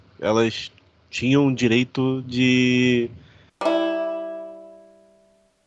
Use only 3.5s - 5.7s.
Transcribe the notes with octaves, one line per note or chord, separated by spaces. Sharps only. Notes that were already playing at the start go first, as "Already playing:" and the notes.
G3 E4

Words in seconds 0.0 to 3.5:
elas tinham direito de